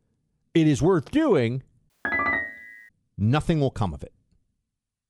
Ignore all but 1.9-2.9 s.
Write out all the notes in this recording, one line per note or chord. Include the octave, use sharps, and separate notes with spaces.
G#6
B6
D6
B6
A#6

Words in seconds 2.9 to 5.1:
Nothing will come of it.